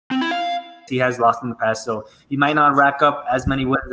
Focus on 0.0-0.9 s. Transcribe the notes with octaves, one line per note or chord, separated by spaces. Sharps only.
C4
E4
F5